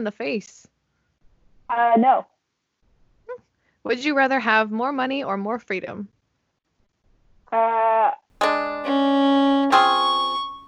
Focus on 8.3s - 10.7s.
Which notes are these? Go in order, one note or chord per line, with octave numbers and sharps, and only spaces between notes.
G#3 D4
C#4
C4 F4 G#4 C#6